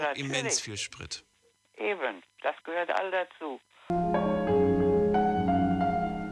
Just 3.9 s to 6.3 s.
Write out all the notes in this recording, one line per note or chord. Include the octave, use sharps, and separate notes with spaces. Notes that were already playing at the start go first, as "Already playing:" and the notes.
Already playing: F3 F4
G#3
C#5
D#4
F#2 G#4
F3
G#4
G#3
D#4 F#5
F#2
F5
F3
G#3 F5
D#4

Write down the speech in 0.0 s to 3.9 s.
natürlich. immens viel Sprit. Eben, das gehört all dazu.